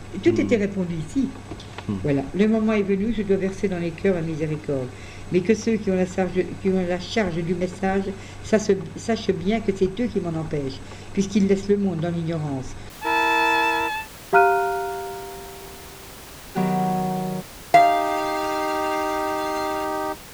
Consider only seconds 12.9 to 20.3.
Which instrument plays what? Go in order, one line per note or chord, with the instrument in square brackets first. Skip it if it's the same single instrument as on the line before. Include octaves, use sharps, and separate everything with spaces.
[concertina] E4 A#4 [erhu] A5
[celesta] G4 F5 A#5 F6 F#6 D#7
[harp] D#3 F#3 B3 G4
[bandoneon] D#4 G4 [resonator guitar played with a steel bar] F5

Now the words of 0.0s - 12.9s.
Tout était répondu ici. Voilà. Le moment est venu, je dois verser dans les cœurs la miséricorde mais que ceux qui ont la charge, qui ont la charge du message sachent bien que c'est eux qui m'en empêchent, puisqu'ils laissent le monde dans l'ignorance.